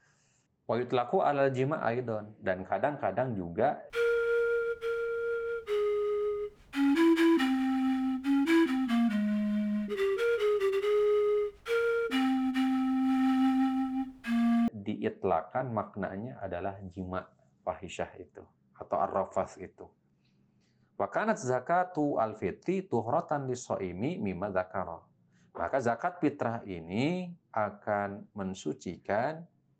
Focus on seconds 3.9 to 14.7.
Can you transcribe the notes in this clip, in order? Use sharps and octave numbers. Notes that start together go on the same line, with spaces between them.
A#4
A#4
G#4
C#4
E4
E4
C4
C#4
E4
C4
A#3
G#3
G#4
G4
A#4
G#4
G4
G4
G#4
A#4
C4
C4
A#3